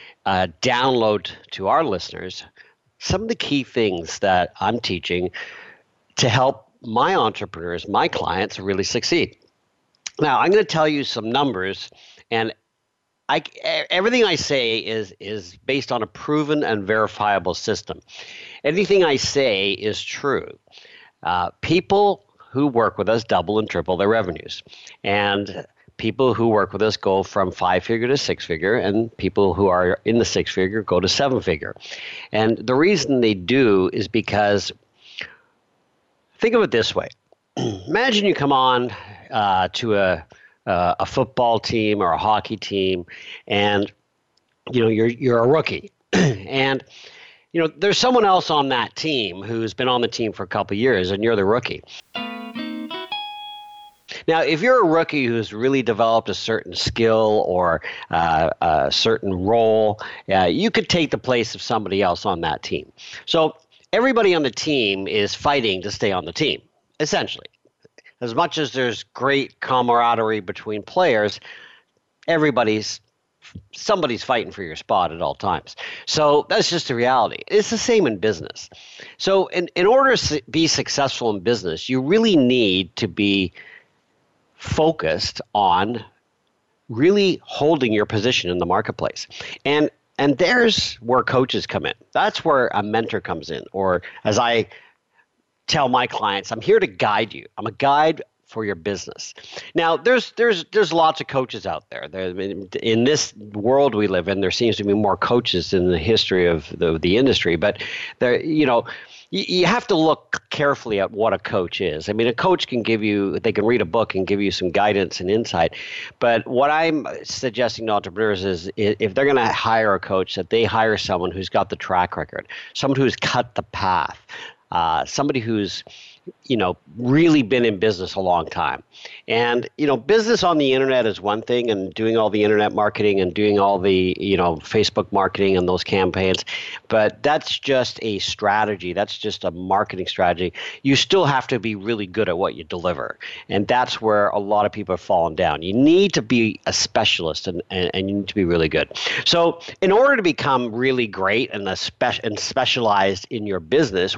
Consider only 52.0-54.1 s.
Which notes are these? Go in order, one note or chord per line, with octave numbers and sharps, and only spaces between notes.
A3 B3 B4 F5
A#3 C4 D#4
E4 F#4
G#5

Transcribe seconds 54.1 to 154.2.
Now, if you're a rookie who's really developed a certain skill or uh, a certain role, uh, you could take the place of somebody else on that team. So everybody on the team is fighting to stay on the team, essentially. As much as there's great camaraderie between players, everybody's somebody's fighting for your spot at all times. So that's just the reality. It's the same in business. So in, in order to be successful in business, you really need to be focused on really holding your position in the marketplace. And and there's where coaches come in. That's where a mentor comes in or as I tell my clients, I'm here to guide you. I'm a guide for your business. Now, there's there's there's lots of coaches out there. there. In this world we live in, there seems to be more coaches in the history of the the industry. But there, you know, you, you have to look carefully at what a coach is. I mean, a coach can give you they can read a book and give you some guidance and insight. But what I'm suggesting to entrepreneurs is if they're going to hire a coach, that they hire someone who's got the track record, someone who's cut the path, uh, somebody who's you know, really been in business a long time. And, you know, business on the internet is one thing and doing all the internet marketing and doing all the, you know, Facebook marketing and those campaigns, but that's just a strategy. That's just a marketing strategy. You still have to be really good at what you deliver. And that's where a lot of people have fallen down. You need to be a specialist and, and, and you need to be really good. So, in order to become really great and, a spe- and specialized in your business,